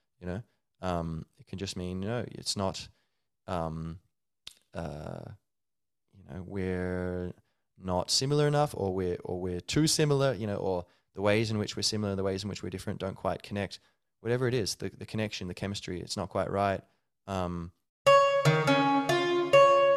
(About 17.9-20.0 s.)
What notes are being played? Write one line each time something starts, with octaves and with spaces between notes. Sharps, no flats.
C#5
D#3
C#4
F4
C#5